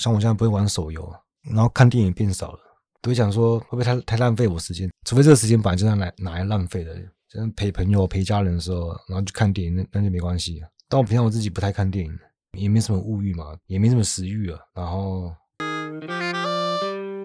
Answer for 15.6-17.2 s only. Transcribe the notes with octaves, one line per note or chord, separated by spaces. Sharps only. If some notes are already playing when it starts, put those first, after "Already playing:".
Already playing: D#3 G#4
D#3
F3 G4
F4
G4
D5
G3